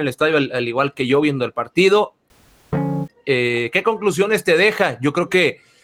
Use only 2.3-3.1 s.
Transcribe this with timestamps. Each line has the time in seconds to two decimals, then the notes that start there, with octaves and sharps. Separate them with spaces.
2.73 D3 F3 A#3 C#4